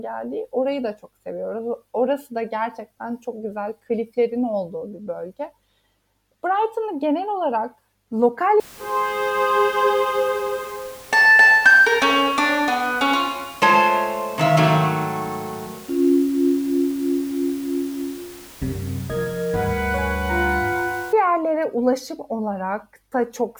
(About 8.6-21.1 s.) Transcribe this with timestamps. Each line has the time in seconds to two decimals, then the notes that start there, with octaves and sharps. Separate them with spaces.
8.82 G#4 C5
11.13 A5
11.39 A5
11.66 G6
11.86 A#4
12.02 C#4
12.38 D4
12.68 B3
13.01 C#4
13.13 F4
13.62 G#3 A3 F4 C5 C#5 A5
14.38 C3 D#3 E5 F5
14.57 G#2 D#3 F#3 A3
15.88 C#4 F4
18.62 F#2 C3
19.10 F3 A#4 D#5 G#6
19.54 D2 G2 B4 F#5
19.94 C#5 G#5
20.29 F4 A#5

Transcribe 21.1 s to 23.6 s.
yerlere ulaşım olarak da çok